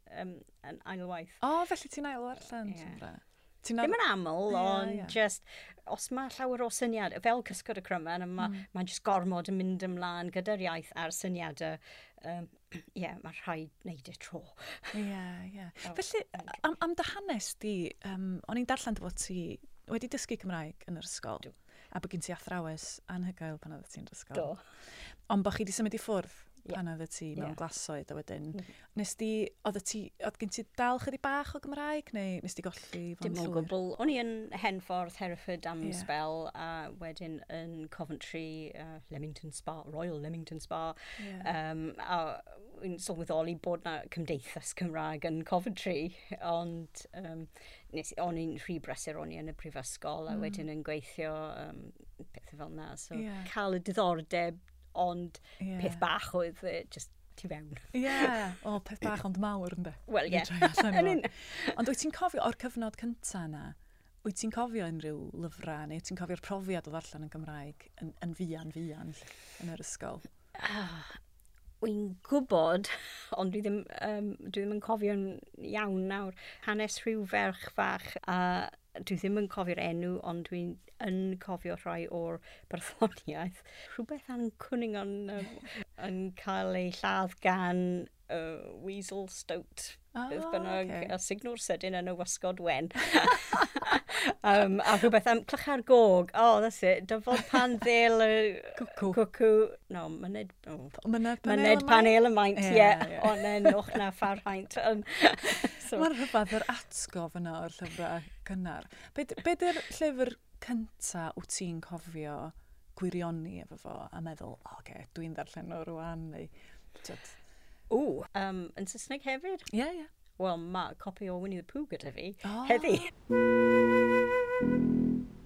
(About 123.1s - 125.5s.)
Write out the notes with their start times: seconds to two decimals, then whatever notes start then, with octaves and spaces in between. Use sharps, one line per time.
123.30 A#2 B4
124.61 E1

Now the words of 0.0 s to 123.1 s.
um, yn ailwaith. O, oh, felly ti'n ailwarllen? Yeah. Syndra. Ddim yn aml, yeah, ond yeah. just, os mae llawer o syniad, fel cysgod y crymen, mae'n mm. ma just gormod yn mynd ymlaen gyda'r iaith a'r syniadau. Um, ie, yeah, mae rhaid wneud y tro. Ie, yeah, ie. Yeah. Oh, Felly, am, am dy hanes di, um, o'n i'n darllen dy fod ti wedi dysgu Cymraeg yn yr ysgol. Do. A bod gen ti athrawes anhygoel pan oedd ti'n yr ysgol. Do. Ond bod chi wedi symud i ffwrdd pan oedd ti mewn yeah. glasoed a wedyn. Mm. Nes di, oedd ti, oedd gen ti dal chydi bach o Gymraeg neu nes di golli fo'n? Dim o gwbl. O'n i yn Henforth, Hereford am yeah. spel a wedyn yn Coventry, uh, Leamington Spa, Royal Leamington Spa. Yeah. Um, a yn sylweddoli bod na cymdeithas Cymraeg yn Coventry, ond um, nes, o'n i'n rhy brysur o'n i yn y prifysgol a mm. wedyn yn gweithio um, pethau fel na. So yeah. cael y diddordeb ond yeah. peth bach oedd uh, just tu fewn. Ie, yeah. o, peth bach ond mawr ynddo. Wel, ie. Yeah. ond wyt ti'n cofio o'r cyfnod cyntaf yna, wyt ti'n cofio unrhyw lyfrau neu wyt ti'n cofio'r profiad o ddarllen yn Gymraeg yn, yn fian, fian yn yr ysgol? Ah, wy'n gwybod, ond dwi ddim, um, dwi ddim yn cofio'n iawn nawr, hanes rhyw ferch fach a dwi ddim yn cofio'r enw, ond dwi'n yn cofio rhai o'r barthoniaeth. Rhywbeth ancwning yn, um, yn cael ei lladd gan uh, Weasel Stout Oh, Beth ah, bynnag, okay. a signwr sydyn yn y wasgod wen. um, a rhywbeth am clycha'r gog. Oh, that's it. Dyfod pan ddel y... Cwcw. Cwcw. No, myned... Oh. Myned panel myned panel y maint, ie. Yeah, yeah. Ond yn och na ffarhaint. so. Mae'r rhywbeth yr atgof yna o'r llyfrau cynnar. Be, be dy'r llyfr cynta wyt ti'n cofio gwirioni efo fo a meddwl, o, oh, okay, dwi'n ddarllen o rwan, neu... Tyd, O. Um, yn Saesneg hefyd? Ie, yeah, ie. Yeah. Wel, mae copi o Winnie the Pooh gyda fi oh, heddi.